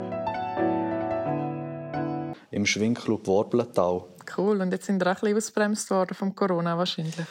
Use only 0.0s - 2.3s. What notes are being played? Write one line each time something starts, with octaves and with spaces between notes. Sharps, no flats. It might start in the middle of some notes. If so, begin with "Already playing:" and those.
Already playing: A2 F#3 B3 E4
E5
A5
F#5
A2 F#3 B3 E4 D5
E5
F#5
E5
D3 B3 E4
D3 B3 E4 F#5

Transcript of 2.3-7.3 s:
im Schwingclub Worblental. Cool. Und jetzt sind wir auch ein bisschen ausbremst worden vom Corona wahrscheinlich?